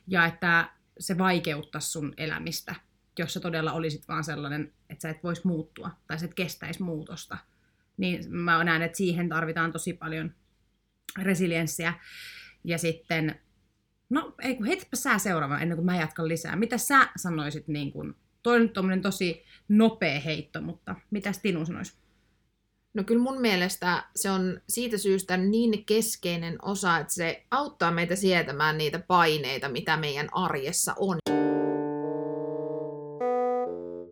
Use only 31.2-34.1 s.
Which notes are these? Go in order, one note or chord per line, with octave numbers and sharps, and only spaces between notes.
D#2 D3
D#3
B3
F2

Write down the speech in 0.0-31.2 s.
Ja että se vaikeuttaisi sun elämistä, jos sä todella olisit vaan sellainen, että sä et voisi muuttua tai sä et kestäisi muutosta niin mä näen, että siihen tarvitaan tosi paljon resilienssiä. Ja sitten, no ei kun heitäpä sä seuraavan ennen kuin mä jatkan lisää. Mitä sä sanoisit, niin kuin, toi on nyt tosi nopea heitto, mutta mitä Tinu sanoisi? No kyllä mun mielestä se on siitä syystä niin keskeinen osa, että se auttaa meitä sietämään niitä paineita, mitä meidän arjessa on.